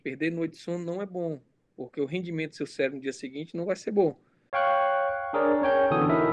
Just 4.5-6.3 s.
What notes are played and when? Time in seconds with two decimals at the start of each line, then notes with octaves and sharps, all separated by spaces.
4.53 C#5 F5 G5 C#6 F#6
5.33 D4 G#4 A#4 C#5 D5
5.62 C#4 C#5 G5 G6
5.91 B2 D3 E3 F#4 A4 D#6
6.09 D#4 E4 A#4 E5